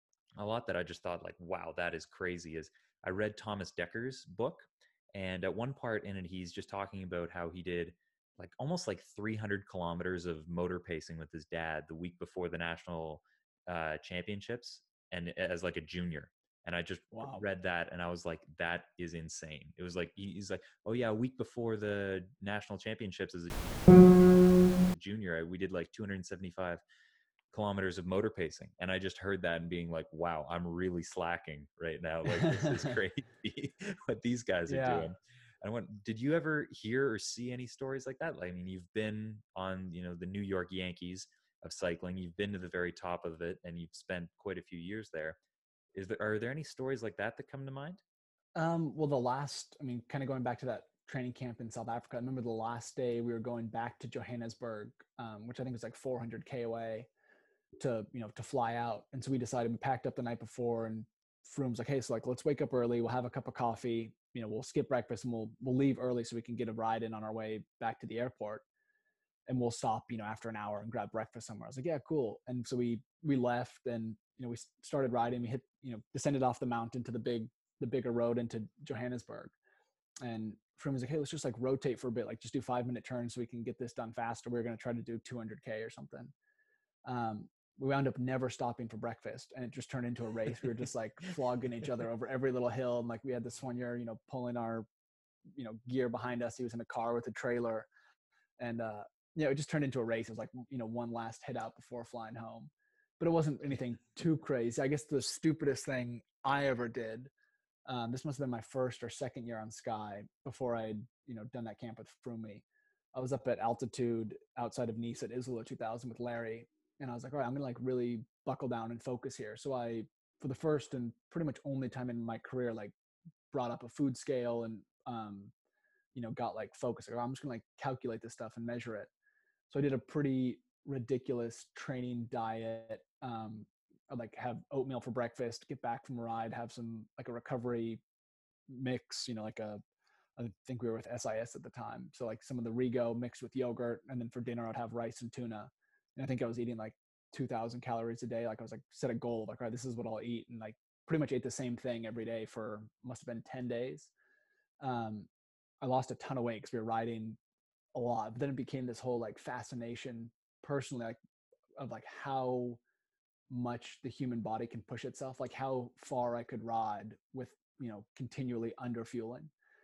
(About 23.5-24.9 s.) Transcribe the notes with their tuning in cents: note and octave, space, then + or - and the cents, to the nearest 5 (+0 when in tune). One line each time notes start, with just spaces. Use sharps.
F#3 -35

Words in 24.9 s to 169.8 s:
junior, I- we did like 275 kilometers of motor pacing and i just heard that and being like wow i'm really slacking right now like this is crazy what these guys are Yeah. doing i went did you ever hear or see any stories like that i mean you've been on you know the new york yankees of cycling you've been to the very top of it and you've spent quite a few years there is there are there any stories like that that come to mind Um, well, the last, I mean, kind of going back to that training camp in South Africa, I remember the last day we were going back to Johannesburg, um, which I think was like 400K away to, you know, to fly out. And so we decided we packed up the night before and Froome's like, hey, so like, let's wake up early. We'll have a cup of coffee. You know, we'll skip breakfast and we'll, we'll leave early so we can get a ride in on our way back to the airport. And we'll stop, you know, after an hour and grab breakfast somewhere. I was like, yeah, cool. And so we, we left and, you know, we started riding. We hit, you know, descended off the mountain to the big, the bigger road into Johannesburg. And Froome was like, hey, let's just like rotate for a bit, like just do five minute turns so we can get this done faster. We are going to try to do 200K or something. Um, we wound up never stopping for breakfast and it just turned into a race. We were just like flogging each other over every little hill. And like we had this one year, you know, pulling our, you know, gear behind us. He was in a car with a trailer. And, uh, you know, it just turned into a race. It was like, you know, one last hit out before flying home. But it wasn't anything too crazy. I guess the stupidest thing I ever did um, this must have been my first or second year on Sky before I had, you know, done that camp with Froome. I was up at altitude outside of Nice at Isola 2000 with Larry, and I was like, all right, I'm gonna like really buckle down and focus here. So I, for the first and pretty much only time in my career, like brought up a food scale and, um, you know, got like focused. Like, I'm just gonna like calculate this stuff and measure it. So I did a pretty ridiculous training diet. Um, like have oatmeal for breakfast, get back from a ride, have some like a recovery mix, you know, like a, I think we were with SIS at the time. So like some of the Rego mixed with yogurt, and then for dinner I'd have rice and tuna. And I think I was eating like 2,000 calories a day. Like I was like set a goal, like all right, this is what I'll eat, and like pretty much ate the same thing every day for must have been 10 days. Um, I lost a ton of weight because we were riding a lot. But then it became this whole like fascination personally, like of like how much the human body can push itself, like how far I could ride with you know continually under fueling.